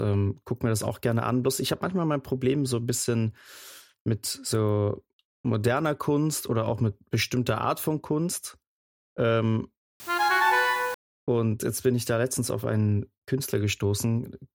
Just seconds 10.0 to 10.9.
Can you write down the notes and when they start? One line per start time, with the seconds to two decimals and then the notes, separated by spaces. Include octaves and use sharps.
10.08 F4
10.19 G#5
10.30 F#4
10.41 A5
10.52 B4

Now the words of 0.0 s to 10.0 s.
ähm, gucke mir das auch gerne an. Bloß ich habe manchmal mein Problem so ein bisschen mit so moderner Kunst oder auch mit bestimmter Art von Kunst. Ähm,